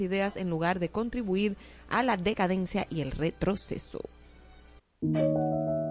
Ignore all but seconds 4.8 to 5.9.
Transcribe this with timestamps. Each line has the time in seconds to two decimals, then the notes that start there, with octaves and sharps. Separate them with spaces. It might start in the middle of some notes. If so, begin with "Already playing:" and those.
5.02 D#3 A#3
5.15 D#5
5.19 C#5
5.36 F#5
5.52 E5
5.67 E5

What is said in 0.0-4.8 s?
ideas en lugar de contribuir a la decadencia y el retroceso.